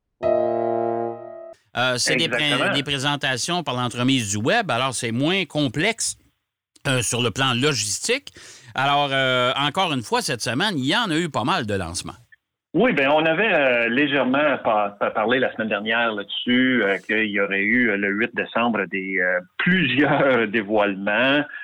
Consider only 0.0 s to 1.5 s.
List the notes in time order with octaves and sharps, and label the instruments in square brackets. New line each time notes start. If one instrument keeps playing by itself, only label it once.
[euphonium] A#2 [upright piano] D#5 E5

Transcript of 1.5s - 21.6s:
Euh, c'est des, des, présentations par l'entremise du web, alors c'est moins complexe sur le plan logistique. Alors, encore une fois, cette semaine, il y en a eu pas mal de lancements. Oui, ben on avait euh, légèrement parlé la semaine dernière là-dessus euh, qu'il y aurait eu euh, le 8 décembre des plusieurs dévoilements.